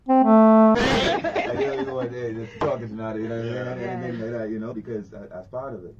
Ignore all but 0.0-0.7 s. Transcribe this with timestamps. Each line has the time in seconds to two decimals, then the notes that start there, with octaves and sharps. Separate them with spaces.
0.09 C4
0.24 A3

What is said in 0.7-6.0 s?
like, you know, you go in there, just talking to Janada, you know, what I mean? Yeah. and anything like that, you know, because I, that's part of it.